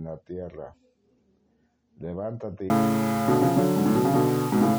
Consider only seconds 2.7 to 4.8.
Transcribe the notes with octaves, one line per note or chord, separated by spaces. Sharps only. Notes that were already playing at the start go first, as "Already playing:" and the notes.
Already playing: A2 C#3
B2 D3
C#3 F3
D3 F#3
G#2
A2
B2
C#3
B2 D3
G#2 B2
A2 C#3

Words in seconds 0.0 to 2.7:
la tierra. Levántate